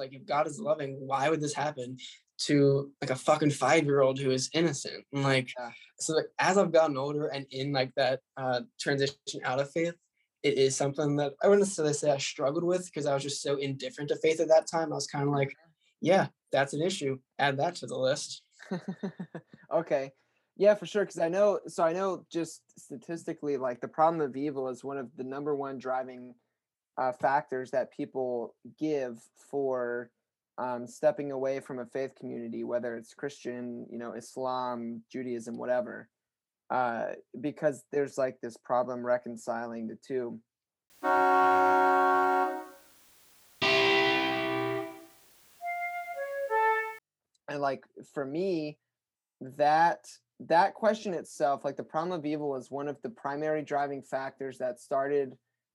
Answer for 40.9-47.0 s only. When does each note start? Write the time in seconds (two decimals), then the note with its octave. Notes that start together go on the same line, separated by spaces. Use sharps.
41.03 C#4 D#4 F#4
43.62 E4 G4
45.61 F5
46.15 C#5
46.49 A4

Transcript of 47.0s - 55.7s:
And like for me, that that question itself, like the problem of evil, is one of the primary driving factors that started